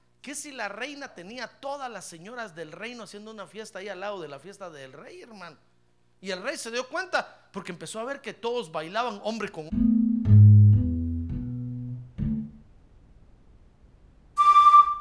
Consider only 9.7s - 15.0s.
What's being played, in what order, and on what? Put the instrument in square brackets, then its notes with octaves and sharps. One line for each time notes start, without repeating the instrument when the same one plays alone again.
[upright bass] A3 B3
G#2
E2
B2
D2
[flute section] D6